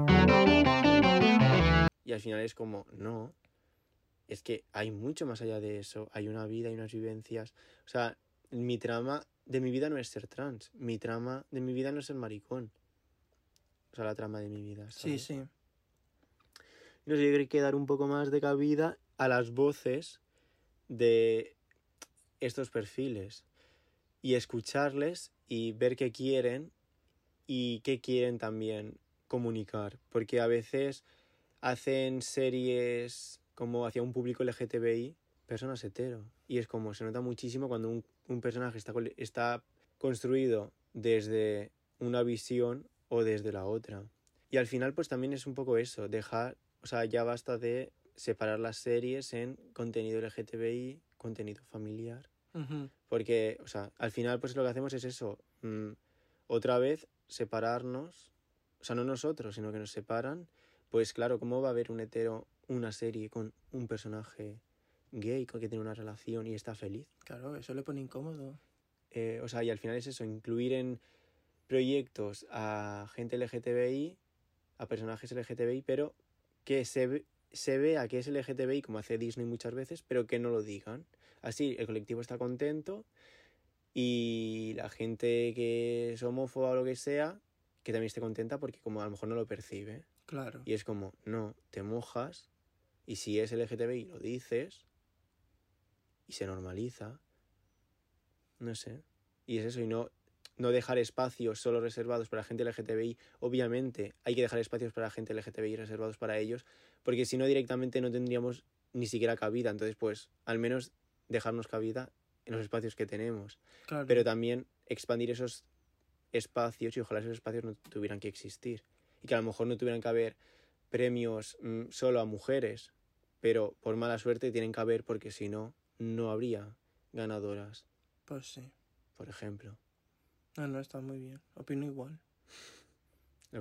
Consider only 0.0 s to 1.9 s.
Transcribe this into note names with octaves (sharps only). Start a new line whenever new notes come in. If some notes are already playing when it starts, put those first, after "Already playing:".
Already playing: D3
E2 F#3
G3 C4
E2 D4
C3 C4
A1 D4
F#3 C4
A3 B3
A2 C3
F#3
D2 E3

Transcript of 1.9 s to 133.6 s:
Y al final es como, no, es que hay mucho más allá de eso. Hay una vida, hay unas vivencias. O sea, mi trama de mi vida no es ser trans. Mi trama de mi vida no es ser maricón. O sea, la trama de mi vida. Sí, sí. No sé, yo creo que dar un poco más de cabida a las voces de estos perfiles y escucharles y ver qué quieren y qué quieren también comunicar. Porque a veces hacen series como hacia un público LGTBI, personas hetero. Y es como, se nota muchísimo cuando un, un personaje está, está construido desde una visión o desde la otra. Y al final, pues también es un poco eso, dejar, o sea, ya basta de separar las series en contenido LGTBI, contenido familiar. Porque, o sea, al final, pues lo que hacemos es eso, mm, otra vez separarnos, o sea, no nosotros, sino que nos separan. Pues claro, ¿cómo va a haber un hetero, una serie con un personaje gay con que tiene una relación y está feliz? Claro, eso le pone incómodo. Eh, o sea, y al final es eso, incluir en proyectos a gente LGTBI, a personajes LGTBI, pero que se, ve- se vea que es LGTBI como hace Disney muchas veces, pero que no lo digan. Así el colectivo está contento y la gente que es homófoba o lo que sea, que también esté contenta porque como a lo mejor no lo percibe. Claro. Y es como, no, te mojas y si es LGTBI lo dices y se normaliza. No sé. Y es eso, y no, no dejar espacios solo reservados para gente LGTBI. Obviamente hay que dejar espacios para gente LGTBI reservados para ellos, porque si no directamente no tendríamos ni siquiera cabida. Entonces, pues, al menos dejarnos cabida en los espacios que tenemos. Claro. Pero también expandir esos espacios y ojalá esos espacios no tuvieran que existir. Y que a lo mejor no tuvieran que haber premios mm, solo a mujeres, pero por mala suerte tienen que haber porque si no, no habría ganadoras, Pues sí. por ejemplo. No, no, está muy bien. Opino igual. Lo